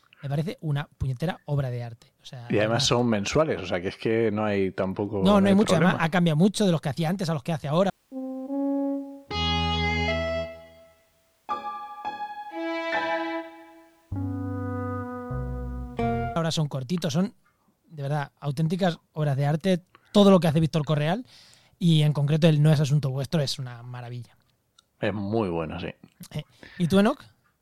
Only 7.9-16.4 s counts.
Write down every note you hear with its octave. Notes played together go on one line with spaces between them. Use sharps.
C4
C#4
E2 G#4
E5
G#5 D6
G#5
E4
G#5 G6 A6
G2 B3 C#4
B1 C3
E1 B2 A#3 F5